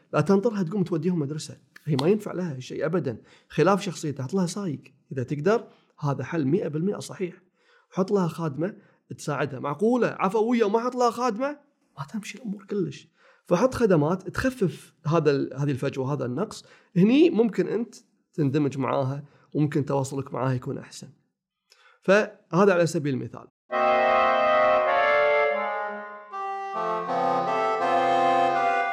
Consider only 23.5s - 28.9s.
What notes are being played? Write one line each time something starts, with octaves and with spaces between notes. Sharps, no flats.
A#3 C4 F#4 C5 D#5 E5
A4 C#5 D5 F5
G#3
G4
F3 A3
C#3 F3 B3 C4
G4 A4 E5
C#3 B3 C4 F4 C5
G4 B4 F5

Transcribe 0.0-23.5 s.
لا تنطرها تقوم توديهم مدرسة. هي ما ينفع لها شيء أبدا. خلاف شخصيتها حط لها سايق. إذا تقدر هذا حل 100% صحيح. حط لها خادمة تساعدها. معقولة؟ عفوية وما حط لها خادمة؟ ما تمشي الأمور كلش. فحط خدمات تخفف هذا هذه الفجوة هذا النقص. هني ممكن أنت تندمج معاها وممكن تواصلك معاها يكون أحسن. فهذا على سبيل المثال.